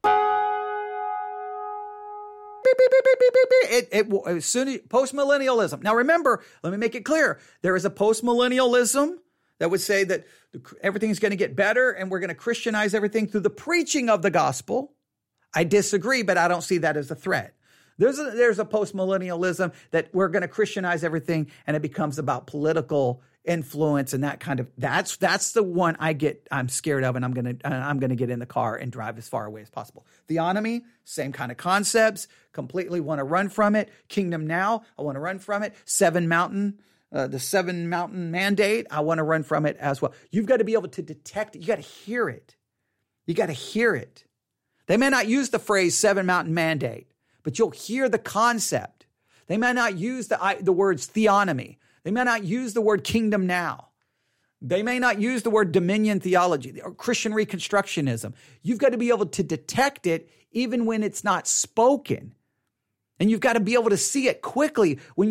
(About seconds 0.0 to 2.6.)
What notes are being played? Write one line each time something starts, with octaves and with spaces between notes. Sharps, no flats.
G#4 F#5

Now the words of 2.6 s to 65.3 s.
beep beep beep beep beep beep. It it as soon as post millennialism. Now remember, let me make it clear: there is a post millennialism that would say that everything's going to get better and we're going to Christianize everything through the preaching of the gospel. I disagree, but I don't see that as a threat. There's a, there's a post millennialism that we're going to Christianize everything and it becomes about political influence and that kind of that's that's the one I get I'm scared of and I'm going to I'm to get in the car and drive as far away as possible. Theonomy, same kind of concepts, completely want to run from it. Kingdom Now, I want to run from it. Seven Mountain uh, the seven mountain mandate, I want to run from it as well. You've got to be able to detect. You got to hear it. You got to hear it. They may not use the phrase seven mountain mandate, but you'll hear the concept. They may not use the, the words theonomy, they may not use the word kingdom now. They may not use the word dominion theology or Christian reconstructionism. You've got to be able to detect it even when it's not spoken. And you've got to be able to see it quickly when